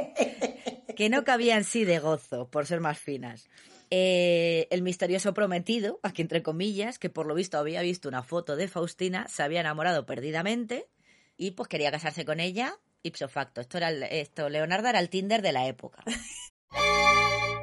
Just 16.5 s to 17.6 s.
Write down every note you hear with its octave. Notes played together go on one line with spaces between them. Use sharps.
A#1 G#4 D5 C#6 D6 C7